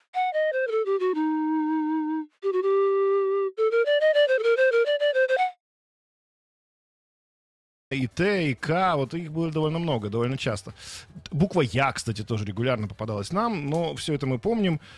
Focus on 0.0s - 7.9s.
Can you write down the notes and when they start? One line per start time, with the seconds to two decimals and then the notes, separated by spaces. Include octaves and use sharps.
0.14 F#5
0.33 D#5
0.52 C5
0.67 A#4
0.71 A4
0.85 G4
1.00 F#4
1.15 D#4
2.43 G4
2.52 F#4
2.62 G4
3.57 A4
3.71 A#4
3.85 D5
4.00 D#5
4.14 D5
4.28 C5
4.39 A4
4.43 A#4
4.57 C5
4.72 A#4
4.86 D5
5.00 D5
5.14 C5
5.29 C5
5.38 F#5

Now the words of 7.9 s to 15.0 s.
и Т, и К, вот их было довольно много, довольно часто. Буква Я, кстати, тоже регулярно попадалась нам, но все это мы помним